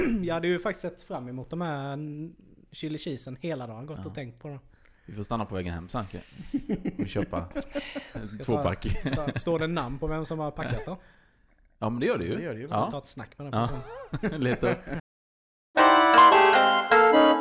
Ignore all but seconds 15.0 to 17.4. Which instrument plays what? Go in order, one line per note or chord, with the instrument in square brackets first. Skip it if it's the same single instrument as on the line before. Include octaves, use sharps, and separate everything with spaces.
[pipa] D#4 G4 C5 [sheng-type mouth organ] E4 D5 F#5
[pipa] A#3 C6
[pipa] A3 [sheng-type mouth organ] G4 G#4
[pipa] G#3 C4 [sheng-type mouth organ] F5 C6
[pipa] A#3 [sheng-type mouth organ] A4 F5
[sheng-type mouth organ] C#4 D#4 B5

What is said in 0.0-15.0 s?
jag hade ju faktiskt sett fram emot de här mm, chili cheesen hela dagen. Gått Ja. och tänkt på dem. Vi får stanna på vägen hem sen Och köpa Ska två ta- pack. Ta- Står det namn på vem som har packat dem? Ja men det gör det ju. Det gör det ju. Ta Ja. ett snack med den Ja. personen. Lite.